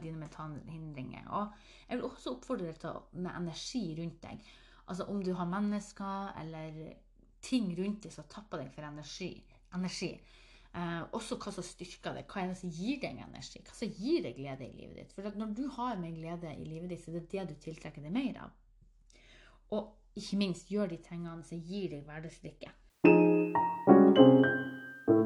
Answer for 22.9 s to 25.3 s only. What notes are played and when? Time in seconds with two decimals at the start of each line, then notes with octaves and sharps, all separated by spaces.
23.04 F3 D#4 G#4 D#7 E7
23.55 A#5
23.87 G3 G#3 C#4 F#4 G4
24.16 C3 C#4 G#4 C5 F#7
24.43 G6
25.08 A2 A3